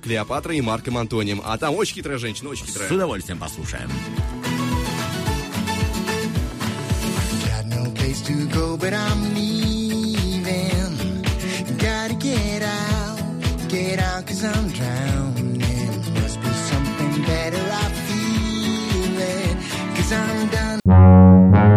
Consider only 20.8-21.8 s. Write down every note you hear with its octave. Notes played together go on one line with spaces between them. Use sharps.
F#2
G#2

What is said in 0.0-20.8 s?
Клеопатрой и Марком Антонием. А там очень хитрая женщина, очень хитрая. С удовольствием послушаем. Got no place to go, but I'm leaving. Gotta get out, get out, cause I'm drowning. Cause I'm done,